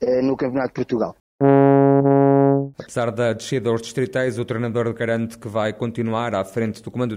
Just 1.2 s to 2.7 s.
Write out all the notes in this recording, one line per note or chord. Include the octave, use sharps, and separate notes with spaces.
C#3
C#3